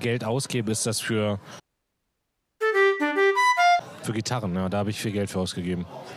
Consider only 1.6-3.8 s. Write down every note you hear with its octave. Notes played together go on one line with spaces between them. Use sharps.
A4
G4
D4
G4
B5
F5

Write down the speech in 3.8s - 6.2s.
für Gitarren. Ja, da habe ich viel Geld für ausgegeben.